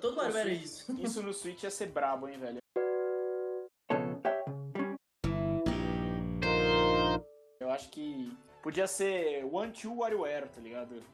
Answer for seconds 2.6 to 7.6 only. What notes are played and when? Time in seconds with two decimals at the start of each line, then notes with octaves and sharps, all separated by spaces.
2.76 F#4 B4 D5
3.90 B1 F2 C#3 B3 A4 C#5
4.25 G4 C#5 E5 G5
4.47 C#3
4.75 G3 C#4
5.24 G1 E3
5.66 A#1 G2 D#4 G4
6.43 D3 D#4 F4 A#4 C5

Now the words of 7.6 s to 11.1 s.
Eu acho que podia ser One Two WarioWare, tá ligado?